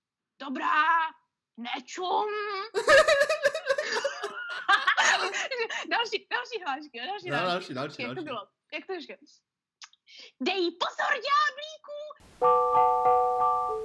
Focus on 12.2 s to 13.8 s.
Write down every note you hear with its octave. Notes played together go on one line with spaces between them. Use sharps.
B4 F#5 A5 D6
B4 F#5 A5 D6
B4 F#5 A5 D6
B4 F#5 A5 D6
A4